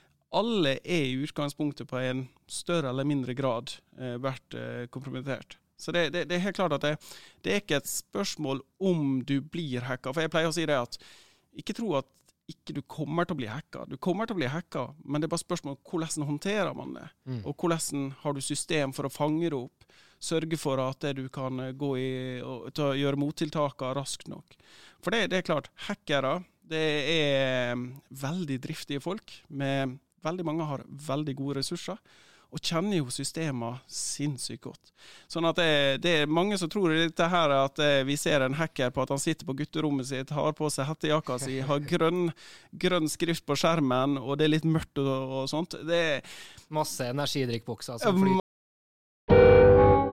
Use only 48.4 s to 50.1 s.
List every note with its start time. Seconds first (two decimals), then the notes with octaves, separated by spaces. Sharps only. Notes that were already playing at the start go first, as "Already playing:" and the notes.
49.30 G1 E2 G#2 G4 A#4 B4
49.76 C#4